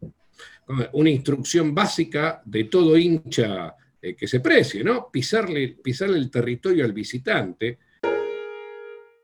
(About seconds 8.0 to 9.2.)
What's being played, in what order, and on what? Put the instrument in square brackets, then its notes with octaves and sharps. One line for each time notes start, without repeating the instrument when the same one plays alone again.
[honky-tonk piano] G#4 A#4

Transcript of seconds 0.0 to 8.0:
una instrucción básica de todo hincha eh, que se precie, ¿no? Pisarle, pisarle el territorio al visitante,